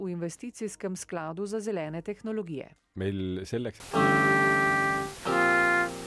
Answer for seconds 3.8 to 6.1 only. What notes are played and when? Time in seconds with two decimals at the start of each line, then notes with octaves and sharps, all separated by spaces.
3.94 A1 G2 D3 A3 G4
5.26 A#2 F3 C4 F4 G4